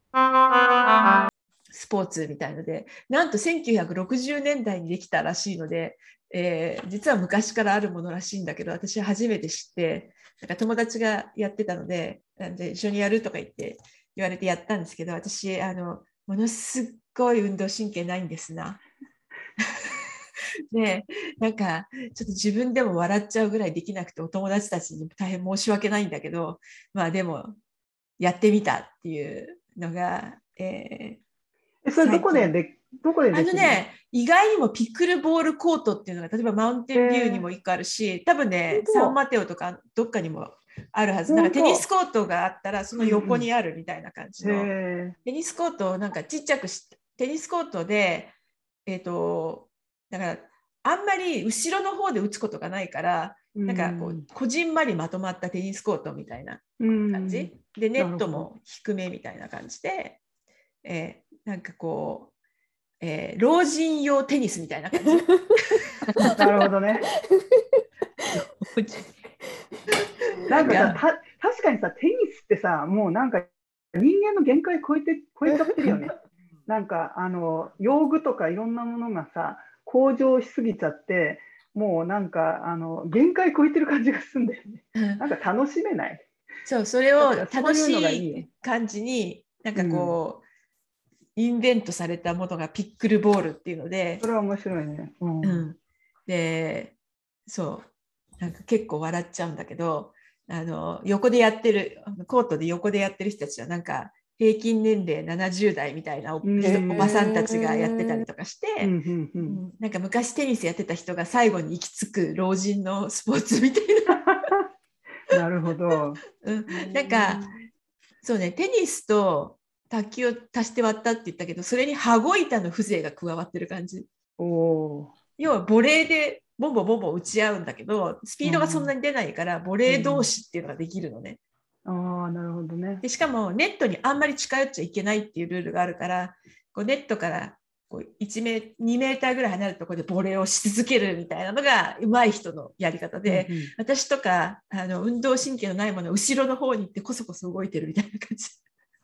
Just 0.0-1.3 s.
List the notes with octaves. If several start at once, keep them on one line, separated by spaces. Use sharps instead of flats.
C4
C4
B3
B3
A3
G3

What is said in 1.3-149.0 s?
スポーツみたいので、なんと1960年代にできたらしいので、えー実は昔からあるものらしいんだけど、私は初めて知って、なんか友達がやってたので、なんで一緒にやるとか言って言われてやったんですけど、私、あの、ものすっごい運動神経ないんですな。で、なんか、ちょっと自分でも笑っちゃうぐらいできなくて、お友達たちに大変申し訳ないんだけど、まあでも、やってみたっていうのが、ええそれどこでで、どこでーあできるの？ね、意外にもピックルボールコートっていうのが、例えばマウンテンビューにも一個あるし、多分ね、サンマテオとかどっかにもあるはず。なんかテニスコートがあったら、その横にあるみたいな感じの。へテニスコートをなんかちっちゃくしテニスコートで、えっ、と、だから、あんまり後ろの方で打つことがないから、ーなんかこう、こじんまりまとまったテニスコートみたいなうん感じ？で、ネットも低めみたいな感じで、えーなんかこう、えー老人用テニスみたいな感じ。なるほどね。なんかさ、た確かにさ、テニスってさ、もうなんか人間の限界超えて、超えちゃってるよね。なんか、あの、用具とかいろんなものがさ、向上しすぎちゃって、もうなんか、あの、限界超えてる感じがするんだよね。なんか楽しめない。そう、それを楽しいうのがいいよい感じに、なんかこう、インベントされたものがピックルボールっていうのでそ、れは面白いね。うん。うん、で、そう、なんか結構笑っちゃうんだけど、あの、横でやってる、コートで横でやってる人たちはなんか、平均年齢70代みたいなおばさんたちがやってたりとかして、なんか昔テニスやってた人が最後に行き着く老人のスポーツみたいな。なるほど。うん、なんか、そうね、テニスと卓球を足して割ったって言ったけど、それに羽子板の風情が加わってる感じ。おお要はボレーでボンボンボンボン打ち合うんだけど、スピードがそんなに出ないから、ボレー同士っていうのができるのね。ー。ああ、なるほどね。でしかもネットにあんまり近寄っちゃいけないっていうルールがあるから、こうネットから こう1メ2メーターぐらい離れたところでボレーをし続けるみたいなのが上手い人のやり方で、うんうん私とかあの運動神経のないもの後ろの方に行ってこそこそ動いてるみたいな感じ。